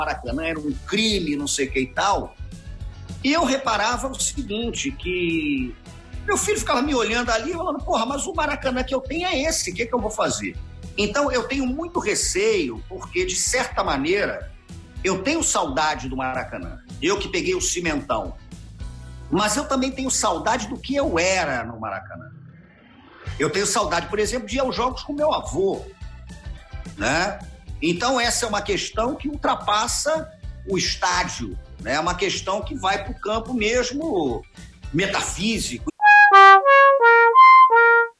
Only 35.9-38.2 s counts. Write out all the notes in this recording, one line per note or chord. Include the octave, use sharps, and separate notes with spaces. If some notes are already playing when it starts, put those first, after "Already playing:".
G#5
G4
C#5
A#4
C6
A#4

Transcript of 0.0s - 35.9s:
Maracanã, era um crime, não sei o que e tal. E eu reparava o seguinte, que meu filho ficava me olhando ali, falando, porra, mas o Maracanã que eu tenho é esse, o que, que eu vou fazer? Então eu tenho muito receio, porque de certa maneira eu tenho saudade do Maracanã. Eu que peguei o cimentão. Mas eu também tenho saudade do que eu era no Maracanã. Eu tenho saudade, por exemplo, de ir aos jogos com meu avô. Né? Então essa é uma questão que ultrapassa o estádio. Né? É uma questão que vai para o campo mesmo metafísico,